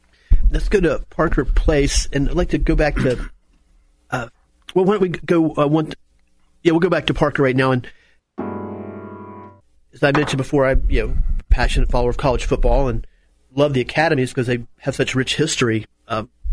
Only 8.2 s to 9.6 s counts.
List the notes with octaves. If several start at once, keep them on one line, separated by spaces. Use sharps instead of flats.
G2 B2 G#3 A3 E4 F#4